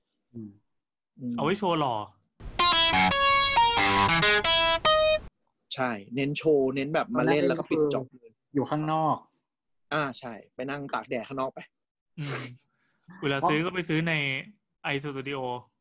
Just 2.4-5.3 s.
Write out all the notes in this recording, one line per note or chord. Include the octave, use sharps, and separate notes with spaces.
F4
E4
F#2
C#5
A#4
G2
E3
G#3
E4
D#5